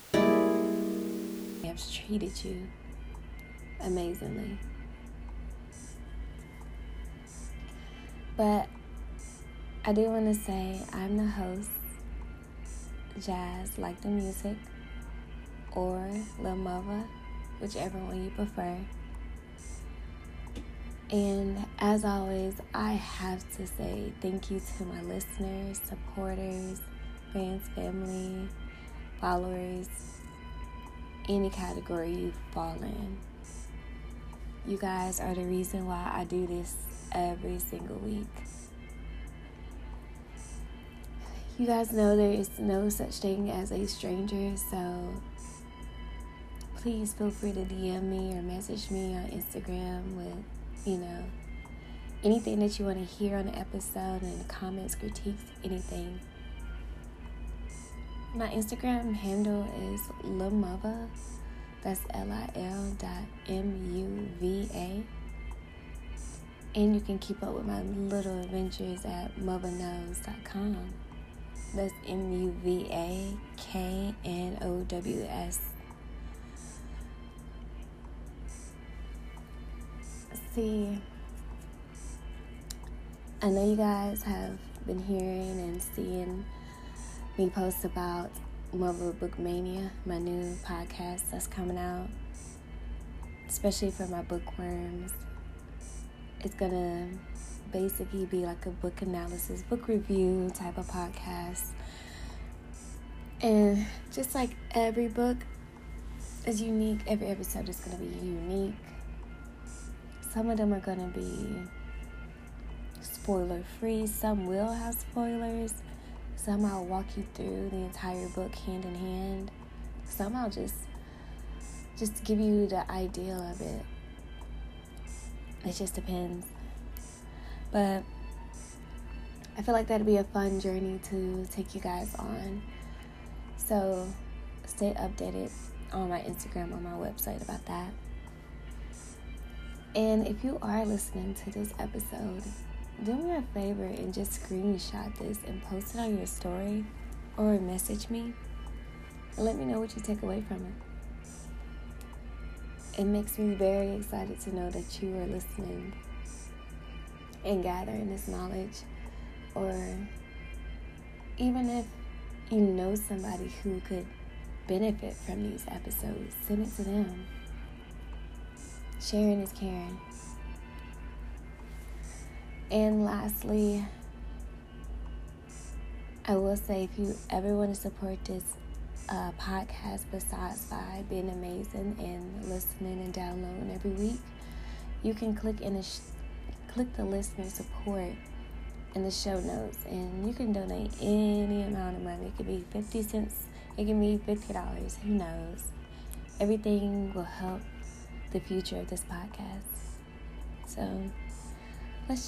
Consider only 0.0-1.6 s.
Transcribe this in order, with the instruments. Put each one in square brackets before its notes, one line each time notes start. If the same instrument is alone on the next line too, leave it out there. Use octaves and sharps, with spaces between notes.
[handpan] G3 A#3 [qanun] G#3 E4 D5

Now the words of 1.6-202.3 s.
has treated you amazingly. But I do want to say I'm the host, Jazz Like the Music, or Lil Muva, whichever one you prefer. And as always, I have to say thank you to my listeners, supporters, fans, family, followers, any category you fall in. You guys are the reason why I do this every single week. You guys know there is no such thing as a stranger, so please feel free to DM me or message me on Instagram with you know, anything that you want to hear on the episode and the comments, critiques, anything. My Instagram handle is Lil Muva. That's L I L dot M U V A. And you can keep up with my little adventures at muvaknows.com. That's M U V A K N O W S. see. I know you guys have been hearing and seeing me post about Marvel Book Mania, my new podcast that's coming out, especially for my bookworms. It's gonna basically be like a book analysis, book review type of podcast. And just like every book is unique, every episode is gonna be unique some of them are going to be spoiler free, some will have spoilers. Some I'll walk you through the entire book hand in hand. Some I'll just just give you the idea of it. It just depends. But I feel like that'd be a fun journey to take you guys on. So stay updated on my Instagram or my website about that. And if you are listening to this episode, do me a favor and just screenshot this and post it on your story or message me let me know what you take away from it. It makes me very excited to know that you are listening and gathering this knowledge, or even if you know somebody who could benefit from these episodes, send it to them. Sharing is caring. And lastly, I will say if you ever want to support this uh, podcast besides by being amazing and listening and downloading every week, you can click in the sh- click the listener support in the show notes and you can donate any amount of money. It could be 50 cents, it can be $50, who knows. Everything will help the future of this podcast. So let's